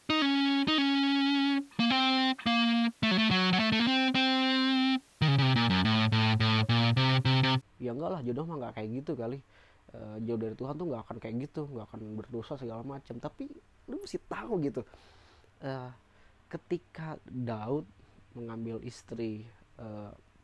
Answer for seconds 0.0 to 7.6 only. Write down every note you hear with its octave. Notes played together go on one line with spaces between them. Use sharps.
D#4
C#4
D#4
C#4
A#3
C4
A#3
A3
F#3
A3
F#3
F#3
A3
A3
A#3
C4
C4
D#3
C#3
C#3
C3
A#2
F#2
A2
A2
A2
A#2
C3
C3
C3